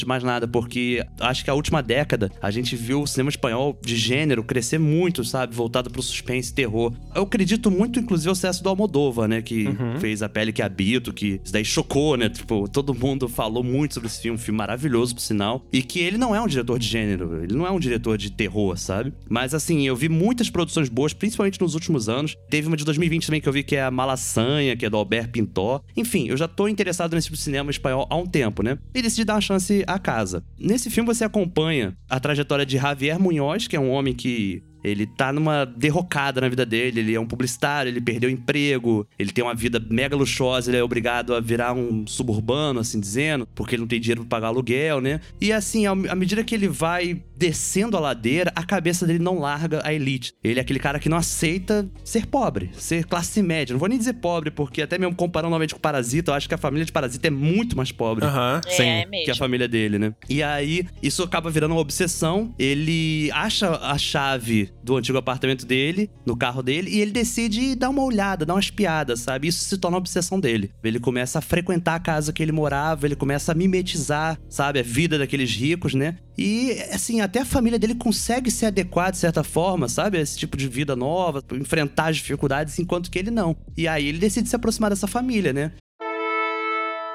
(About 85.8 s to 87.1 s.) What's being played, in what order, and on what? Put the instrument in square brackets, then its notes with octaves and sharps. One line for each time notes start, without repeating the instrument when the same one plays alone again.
[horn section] E4 A4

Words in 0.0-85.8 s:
de mais nada, porque acho que a última década a gente viu o cinema espanhol de gênero crescer muito, sabe? Voltado pro suspense e terror. Eu acredito muito, inclusive, o sucesso do Almodóvar, né? Que uhum. fez A Pele que Habito, que isso daí chocou, né? Tipo, todo mundo falou muito sobre esse filme, um filme maravilhoso, por sinal. E que ele não é um diretor de gênero, ele não é um diretor de terror, sabe? Mas assim, eu vi muitas produções boas, principalmente nos últimos anos. Teve uma de 2020 também que eu vi que é a Malasanha, que é do Albert Pintó. Enfim, eu já tô interessado nesse tipo cinema espanhol há um tempo, né? E decidi dar uma chance à casa. Nesse filme você acompanha a trajetória de Javier Munhoz, que é um homem que Ele tá numa derrocada na vida dele, ele é um publicitário, ele perdeu o emprego, ele tem uma vida mega luxuosa, ele é obrigado a virar um suburbano, assim dizendo, porque ele não tem dinheiro pra pagar aluguel, né? E assim, à medida que ele vai descendo a ladeira, a cabeça dele não larga a elite. Ele é aquele cara que não aceita ser pobre, ser classe média. Não vou nem dizer pobre, porque até mesmo comparando novamente com o Parasita, eu acho que a família de Parasita é muito mais pobre. Aham, É, sim. é mesmo. Que a família dele, né? E aí, isso acaba virando uma obsessão. Ele acha a chave do antigo apartamento dele, no carro dele, e ele decide dar uma olhada, dar uma espiada, sabe? Isso se torna uma obsessão dele. Ele começa a frequentar a casa que ele morava, ele começa a mimetizar, sabe? A vida daqueles ricos, né? E, assim, até a família dele consegue se adequar de certa forma, sabe? A esse tipo de vida nova, enfrentar as dificuldades, enquanto que ele não. E aí ele decide se aproximar dessa família, né?